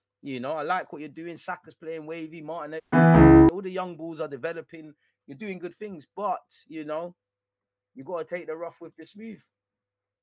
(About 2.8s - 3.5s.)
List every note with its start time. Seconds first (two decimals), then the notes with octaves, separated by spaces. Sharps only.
2.92 E3 B3
3.14 C#2 E4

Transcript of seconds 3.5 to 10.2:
All the young bulls are developing. You're doing good things, but you know, you got to take the rough with the smooth.